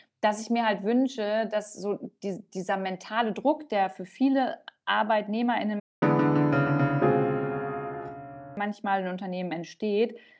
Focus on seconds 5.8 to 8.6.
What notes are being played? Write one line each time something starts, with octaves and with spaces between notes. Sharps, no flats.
D3 E3 G#3 B3 D4
D3
D3
C#3
D3
C#3
B2 G#3 C4 F4 G#4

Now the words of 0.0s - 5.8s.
dass ich mir halt wünsche, dass so die, dieser mentale Druck, der für viele ArbeitnehmerInnen